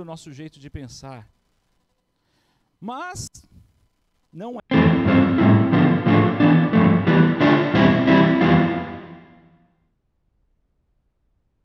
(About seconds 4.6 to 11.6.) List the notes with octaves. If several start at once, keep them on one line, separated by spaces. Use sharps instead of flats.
F2 E3 A3 C4
G2 F3 C4
A2 G3 C4 E4
D3 F3 B3 F4
A2 F3 A3 D4 F4
E3 B3 D4
G2 F3 A3
E3 G3 B3
D3 A3 D4 F4
E2 B2 G3 C4 E4
E3 G3 C4 E4
F2 E3 G3 B3 F4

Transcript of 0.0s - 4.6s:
o nosso jeito de pensar. Mas não